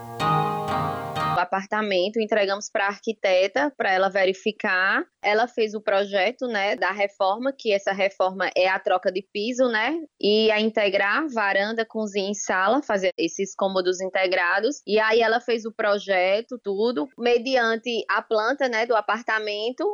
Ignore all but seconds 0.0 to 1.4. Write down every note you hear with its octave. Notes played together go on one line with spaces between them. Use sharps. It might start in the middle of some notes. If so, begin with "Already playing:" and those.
Already playing: A#2 A#3
D#3 G#3 D#5
C3 D#3 A#3
D#3 A#3 D#5